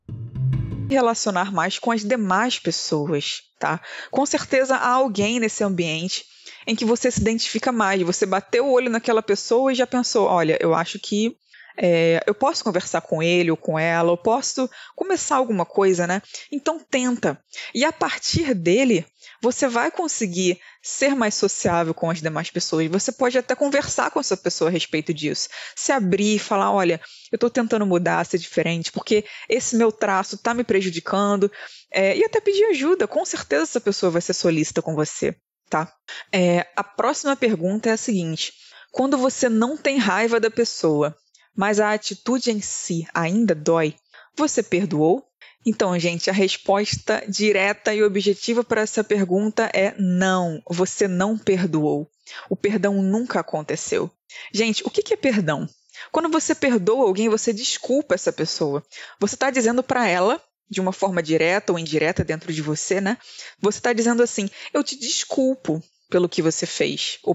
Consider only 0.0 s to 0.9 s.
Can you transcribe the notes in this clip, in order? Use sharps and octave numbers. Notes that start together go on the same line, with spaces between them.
A#2
C3
A1 E4
A2 C#4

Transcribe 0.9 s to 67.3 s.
relacionar mais com as demais pessoas, tá? Com certeza há alguém nesse ambiente em que você se identifica mais. Você bateu o olho naquela pessoa e já pensou: olha, eu acho que é, eu posso conversar com ele ou com ela, eu posso começar alguma coisa, né? Então tenta. E a partir dele, você vai conseguir ser mais sociável com as demais pessoas. Você pode até conversar com essa pessoa a respeito disso. Se abrir e falar: olha, eu estou tentando mudar, ser diferente, porque esse meu traço está me prejudicando. É, e até pedir ajuda. Com certeza essa pessoa vai ser solícita com você tá? É, a próxima pergunta é a seguinte: quando você não tem raiva da pessoa, mas a atitude em si ainda dói, você perdoou? Então, gente, a resposta direta e objetiva para essa pergunta é não, você não perdoou. O perdão nunca aconteceu. Gente, o que é perdão? Quando você perdoa alguém, você desculpa essa pessoa. Você está dizendo para ela de uma forma direta ou indireta dentro de você, né? Você está dizendo assim: eu te desculpo pelo que você fez ou